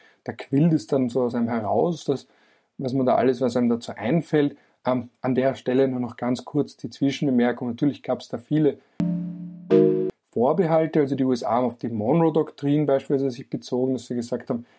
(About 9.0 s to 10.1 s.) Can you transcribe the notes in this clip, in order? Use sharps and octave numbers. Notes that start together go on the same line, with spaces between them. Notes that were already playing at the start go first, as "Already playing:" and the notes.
Already playing: F3 G#3 D4
D#3 G#3 D#4 F#4 A#4